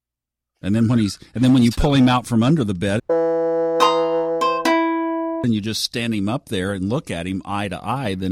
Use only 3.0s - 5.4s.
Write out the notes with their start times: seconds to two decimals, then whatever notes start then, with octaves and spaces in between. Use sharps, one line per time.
3.10 E3
3.80 A#5 C6 D#6
4.41 C5
4.65 E4